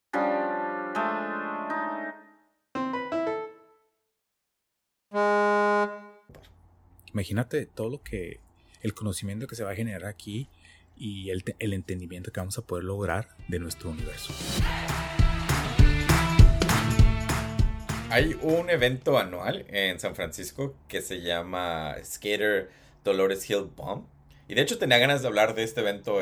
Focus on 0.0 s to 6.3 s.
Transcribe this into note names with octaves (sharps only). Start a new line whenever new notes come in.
F3 G3 C#4 D4
G#3 A3
D#4
C4
B4
E4
A4
G#3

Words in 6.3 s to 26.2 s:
par. Imagínate todo lo que, el conocimiento que se va a generar aquí y el, el entendimiento que vamos a poder lograr de nuestro universo. Hay un evento anual en San Francisco que se llama Skater Dolores Hill Bomb. Y de hecho tenía ganas de hablar de este evento